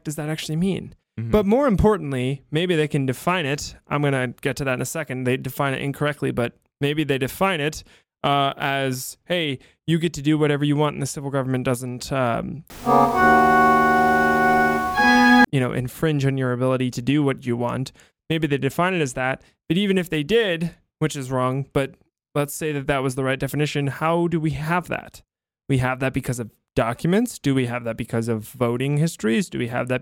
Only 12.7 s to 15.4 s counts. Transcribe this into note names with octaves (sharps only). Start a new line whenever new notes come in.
C#3 A#3 B3
D#2 F#4 F#5
B3 G#5